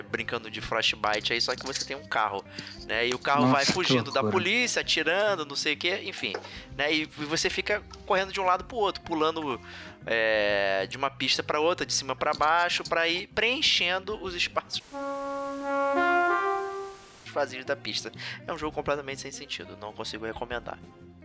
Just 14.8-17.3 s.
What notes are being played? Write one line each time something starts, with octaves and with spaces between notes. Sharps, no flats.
C#4
C#4
F4
G4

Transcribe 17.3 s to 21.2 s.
vazios da pista. É um jogo completamente sem sentido, não consigo recomendar.